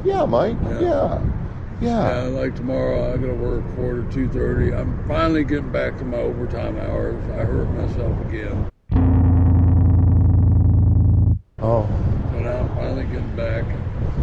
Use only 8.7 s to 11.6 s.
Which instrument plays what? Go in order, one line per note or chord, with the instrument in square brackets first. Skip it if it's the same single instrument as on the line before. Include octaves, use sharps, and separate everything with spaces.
[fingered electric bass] A1 F2 C4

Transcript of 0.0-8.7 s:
yeah mike Yeah. yeah Yeah, yeah like tomorrow I gotta work four to two thirty. I'm finally getting back to my overtime hours. I hurt myself again.